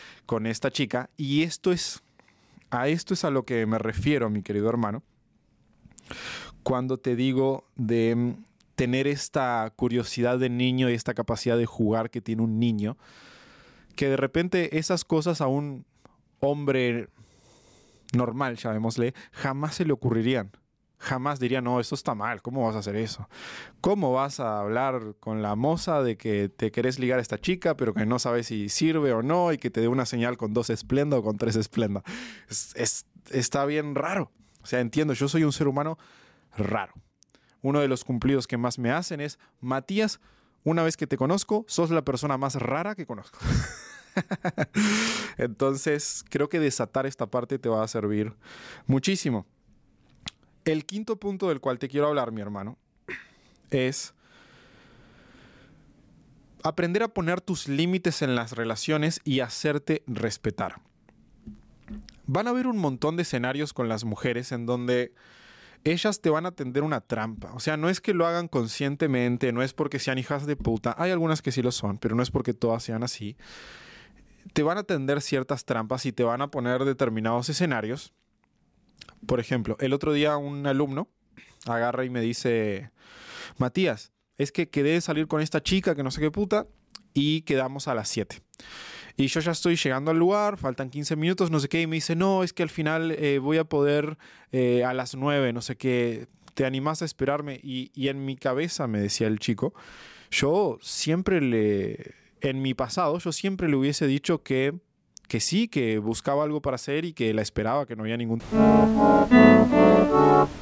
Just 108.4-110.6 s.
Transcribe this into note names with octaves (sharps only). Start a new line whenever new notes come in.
F#2 D3 G#3 A3 C#4
F#2 D3 G#3 C#4
G#2 F#3 A3 B3
G#2 F#3 A3 D4
D3 G#3 C#4 F#4 A4